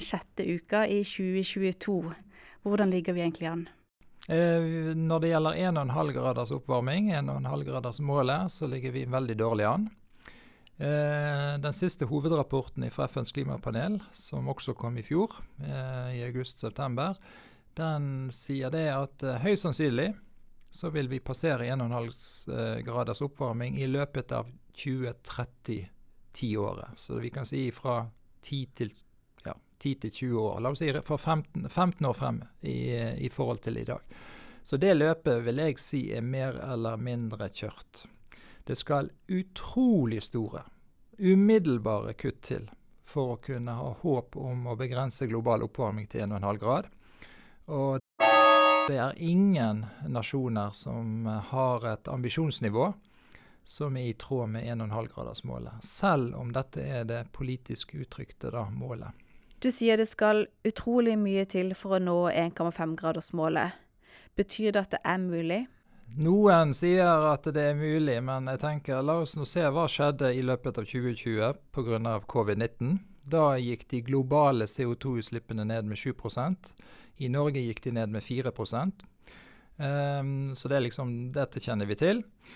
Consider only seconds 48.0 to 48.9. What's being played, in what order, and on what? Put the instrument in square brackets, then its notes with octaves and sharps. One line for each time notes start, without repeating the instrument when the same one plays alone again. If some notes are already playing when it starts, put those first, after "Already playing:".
[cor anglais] D#4 [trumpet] C#5 [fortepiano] E5 G5 A5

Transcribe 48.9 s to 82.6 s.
det er ingen nasjoner som har et ambisjonsnivå som er i tråd med 1,5-gradersmålet, selv om dette er det politisk uttrykte da, målet. Du sier det skal utrolig mye til for å nå 1,5-gradersmålet. Betyr det at det er mulig? Noen sier at det er mulig, men jeg tenker la oss nå se hva skjedde i løpet av 2020 pga. covid-19. Da gikk de globale CO2-utslippene ned med 7% I Norge gikk de ned med 4 um, ehm, Så det liksom, dette kjenner vi til.